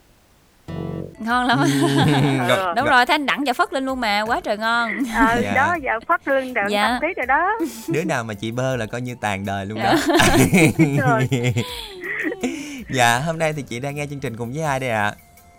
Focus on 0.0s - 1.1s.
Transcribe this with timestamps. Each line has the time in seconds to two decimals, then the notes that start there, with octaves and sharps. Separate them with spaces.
0.68 F#1 E3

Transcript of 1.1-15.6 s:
Ngon lắm ừ. đúng rồi thanh đẳng và phất lên luôn mà quá trời ngon. Ờ dạ. đó giờ phất lên được dạ. tí rồi đó. Đứa nào mà chị bơ là coi như tàn đời luôn đó. Rồi dạ hôm nay thì chị đang nghe chương trình cùng với ai đây ạ à?